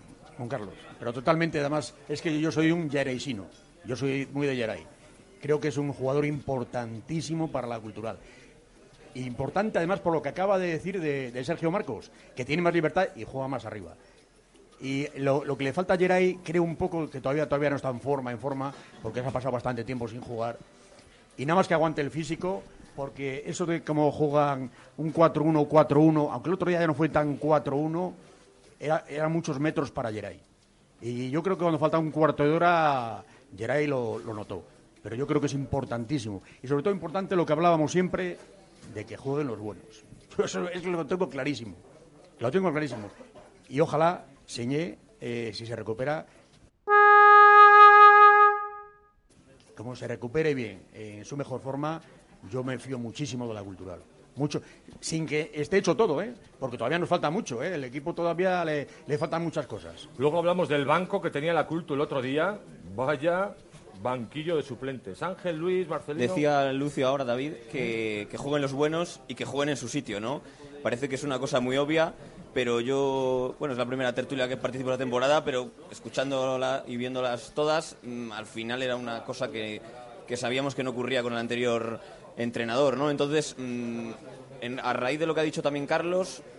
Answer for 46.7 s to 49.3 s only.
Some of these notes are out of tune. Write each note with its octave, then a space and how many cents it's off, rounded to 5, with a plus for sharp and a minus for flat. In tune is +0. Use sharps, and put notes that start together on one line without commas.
G#4 -5